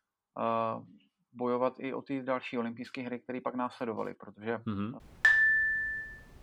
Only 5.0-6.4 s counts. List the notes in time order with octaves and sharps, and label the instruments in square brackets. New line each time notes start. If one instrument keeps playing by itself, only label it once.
[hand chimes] A6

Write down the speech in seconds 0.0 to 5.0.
uh, bojovat i o ty další olympijské hry, které pak následovaly, protože mm-hmm.